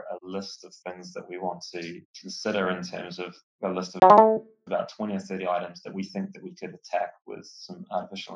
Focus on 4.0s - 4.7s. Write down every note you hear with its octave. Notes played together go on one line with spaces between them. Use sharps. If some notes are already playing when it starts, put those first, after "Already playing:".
F#3
G#3
A3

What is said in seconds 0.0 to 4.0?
a list of things that we want to consider in terms of a list of